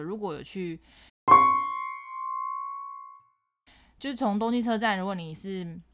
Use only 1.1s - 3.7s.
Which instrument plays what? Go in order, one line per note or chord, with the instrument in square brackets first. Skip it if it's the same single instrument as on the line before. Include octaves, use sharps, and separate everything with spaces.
[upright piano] C6 C#6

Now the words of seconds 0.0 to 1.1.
如果有去，